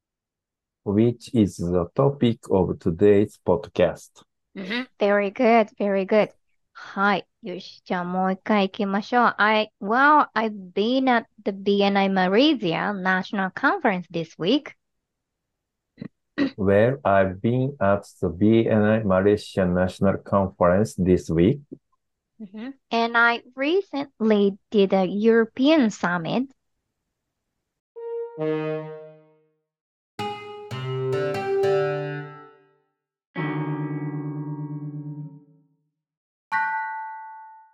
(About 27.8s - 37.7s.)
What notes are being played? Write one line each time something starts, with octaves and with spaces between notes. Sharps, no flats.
A#4
D#3
G#4
C3
D3
G4
D3
D3 D#3 F#3 C#4
A5 C#6 F#6 G6 A#6 B6